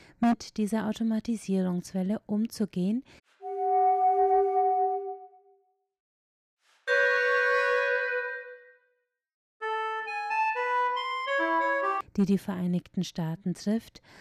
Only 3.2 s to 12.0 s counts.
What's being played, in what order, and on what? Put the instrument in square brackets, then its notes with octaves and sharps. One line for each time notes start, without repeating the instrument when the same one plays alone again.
[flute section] G4 F#5
[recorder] B4 [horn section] C#5 [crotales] G6 A#6
[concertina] A4
G#5
A5
B4
C6
C#5
E4
C#5
G4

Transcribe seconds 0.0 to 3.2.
mit dieser Automatisierungswelle umzugehen,